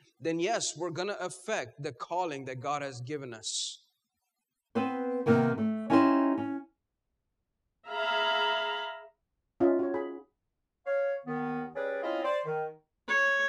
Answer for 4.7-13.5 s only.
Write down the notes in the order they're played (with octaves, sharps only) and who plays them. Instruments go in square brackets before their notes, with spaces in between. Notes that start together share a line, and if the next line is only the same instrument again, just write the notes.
[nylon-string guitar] B3 C4 B4 C5
C3 D#3 A#3 B3
A3
C#4 D#4 E4 G4 B4 C5
C#4
[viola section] G#4 E5 F5 A#5 B5
[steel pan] C#4 D#4 F4 D#5 E5
F#4 C#5
G#4 B5
[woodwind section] C#5 F5
D#2 D#3 B3
G3 C#4 G#4 B4 D5
C4 C#4 E4 F4 D#5 F5
C5 D5
D#3
[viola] C#5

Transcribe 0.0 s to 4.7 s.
then yes, we're going to affect the calling that God has given us.